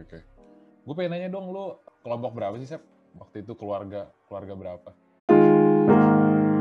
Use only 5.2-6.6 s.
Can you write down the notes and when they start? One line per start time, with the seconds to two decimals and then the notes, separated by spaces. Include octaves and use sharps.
5.29 D#3 G#3 F4
5.87 G#2 D#3 A#3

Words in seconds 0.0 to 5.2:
oke. Gue pengen nanya dong lu kelompok berapa sih Sep? Waktu itu keluarga keluarga berapa?